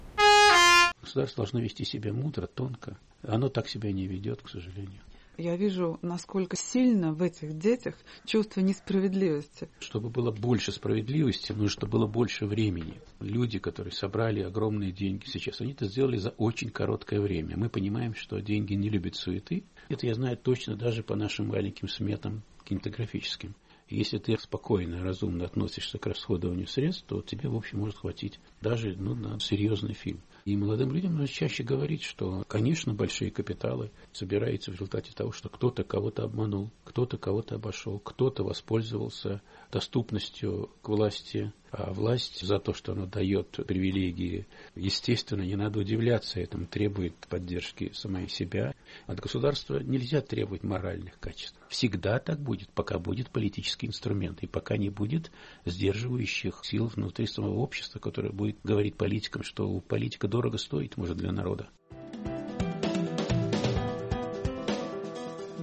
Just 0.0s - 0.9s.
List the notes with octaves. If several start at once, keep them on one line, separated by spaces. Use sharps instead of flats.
G#4
F4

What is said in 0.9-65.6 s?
Государство должно вести себя мудро, тонко. Оно так себя не ведет, к сожалению я вижу, насколько сильно в этих детях чувство несправедливости. Чтобы было больше справедливости, нужно, чтобы было больше времени. Люди, которые собрали огромные деньги сейчас, они это сделали за очень короткое время. Мы понимаем, что деньги не любят суеты. Это я знаю точно даже по нашим маленьким сметам кинематографическим. Если ты спокойно, разумно относишься к расходованию средств, то тебе, в общем, может хватить даже ну, на серьезный фильм. И молодым людям нужно чаще говорить, что, конечно, большие капиталы собираются в результате того, что кто-то кого-то обманул, кто-то кого-то обошел, кто-то воспользовался доступностью к власти, а власть за то, что она дает привилегии, естественно, не надо удивляться этому, требует поддержки самой себя. От государства нельзя требовать моральных качеств. Всегда так будет, пока будет политический инструмент, и пока не будет сдерживающих сил внутри самого общества, которое будет говорить политикам, что политика дорого стоит, может, для народа.